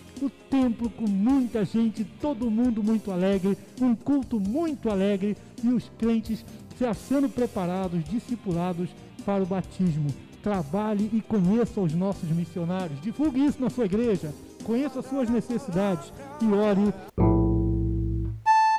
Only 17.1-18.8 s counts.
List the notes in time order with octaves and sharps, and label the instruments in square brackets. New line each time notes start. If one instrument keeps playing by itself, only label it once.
[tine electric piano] A#1 A2
[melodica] A5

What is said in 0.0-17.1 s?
o templo com muita gente, todo mundo muito alegre, um culto muito alegre e os crentes se achando preparados, discipulados para o batismo. Trabalhe e conheça os nossos missionários, divulgue isso na sua igreja, conheça as suas necessidades e ore